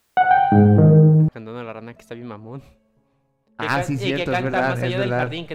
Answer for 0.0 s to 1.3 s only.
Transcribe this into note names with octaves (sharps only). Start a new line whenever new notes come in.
F#5
G5
G#2
D#3